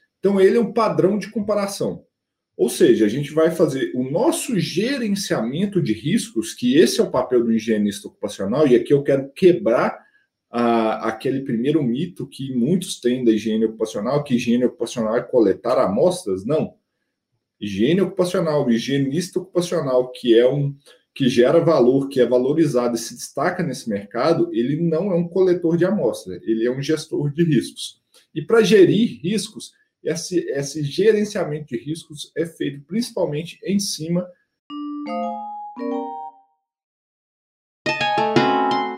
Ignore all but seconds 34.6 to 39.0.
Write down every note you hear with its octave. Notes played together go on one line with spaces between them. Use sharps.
D4
A3 C5 F5 D#6
G#5
B3 C#4 A#4 D5
G5 A#5
D#5 A5
C#5 G#5
A3
C4 C#4 F#4 B4
C6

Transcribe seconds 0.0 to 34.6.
Então ele é um padrão de comparação. Ou seja, a gente vai fazer o nosso gerenciamento de riscos, que esse é o papel do higienista ocupacional, e aqui eu quero quebrar aquele primeiro mito que muitos têm da higiene ocupacional, que higiene ocupacional é coletar amostras. Não higiene ocupacional, higienista ocupacional, que é um que gera valor, que é valorizado e se destaca nesse mercado, ele não é um coletor de amostra, ele é um gestor de riscos. E para gerir riscos, esse, esse gerenciamento de riscos é feito principalmente em cima,